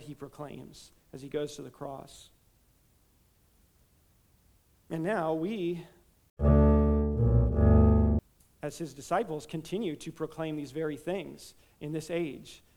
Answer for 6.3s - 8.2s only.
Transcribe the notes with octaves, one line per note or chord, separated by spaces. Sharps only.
D2 D3
B1 A#2
G1 D2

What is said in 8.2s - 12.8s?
as his disciples continue to proclaim these very things in this age,